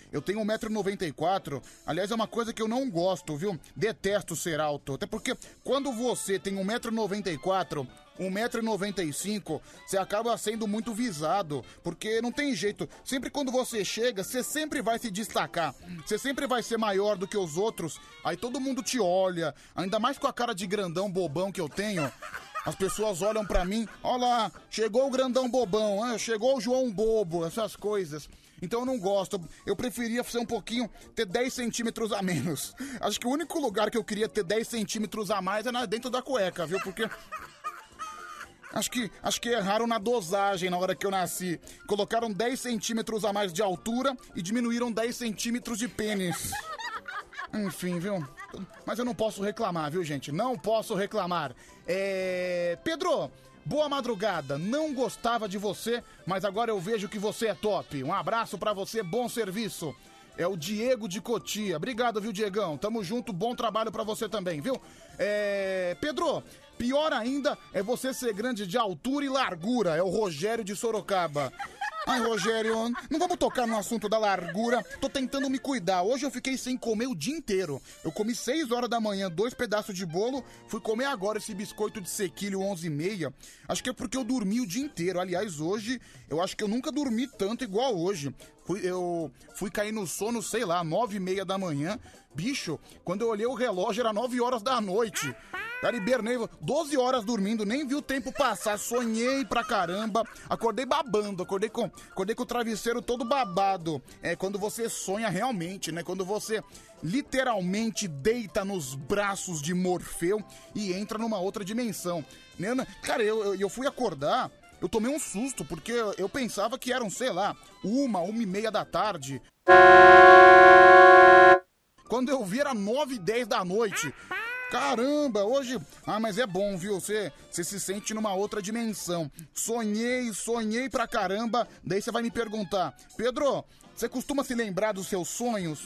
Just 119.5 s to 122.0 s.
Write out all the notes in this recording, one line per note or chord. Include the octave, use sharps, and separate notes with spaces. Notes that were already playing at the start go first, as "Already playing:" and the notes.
F4 F#4 C#5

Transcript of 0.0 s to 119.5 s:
Eu tenho 1,94m. Aliás, é uma coisa que eu não gosto, viu? Detesto ser alto. Até porque quando você tem 1,94m, 1,95m, você acaba sendo muito visado, porque não tem jeito. Sempre quando você chega, você sempre vai se destacar. Você sempre vai ser maior do que os outros. Aí todo mundo te olha, ainda mais com a cara de grandão bobão que eu tenho. As pessoas olham para mim, olha lá, chegou o grandão bobão, hein? chegou o João Bobo, essas coisas. Então eu não gosto, eu preferia ser um pouquinho, ter 10 centímetros a menos. Acho que o único lugar que eu queria ter 10 centímetros a mais é dentro da cueca, viu? Porque Acho que, acho que erraram na dosagem na hora que eu nasci. Colocaram 10 centímetros a mais de altura e diminuíram 10 centímetros de pênis. Enfim, viu? Mas eu não posso reclamar, viu, gente? Não posso reclamar. É. Pedro, boa madrugada. Não gostava de você, mas agora eu vejo que você é top. Um abraço para você, bom serviço. É o Diego de Cotia. Obrigado, viu, Diegão? Tamo junto, bom trabalho para você também, viu? É. Pedro, Pior ainda é você ser grande de altura e largura. É o Rogério de Sorocaba. Ai, Rogério, não vamos tocar no assunto da largura. Tô tentando me cuidar. Hoje eu fiquei sem comer o dia inteiro. Eu comi 6 horas da manhã, dois pedaços de bolo. Fui comer agora esse biscoito de sequilho 11 e meia. Acho que é porque eu dormi o dia inteiro. Aliás, hoje eu acho que eu nunca dormi tanto igual hoje. Fui, eu fui cair no sono, sei lá, 9 e meia da manhã. Bicho, quando eu olhei o relógio era 9 horas da noite. Cara, hibernei 12 horas dormindo, nem vi o tempo passar, sonhei pra caramba, acordei babando, acordei com, acordei com o travesseiro todo babado. É quando você sonha realmente, né? Quando você literalmente deita nos braços de Morfeu e entra numa outra dimensão. Cara, eu, eu, eu fui acordar, eu tomei um susto, porque eu pensava que eram, sei lá, uma, uma e meia da tarde.